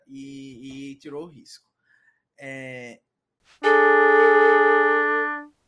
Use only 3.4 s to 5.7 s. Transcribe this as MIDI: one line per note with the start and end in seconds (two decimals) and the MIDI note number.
3.64 5.44 62
3.64 5.06 68
3.64 5.23 69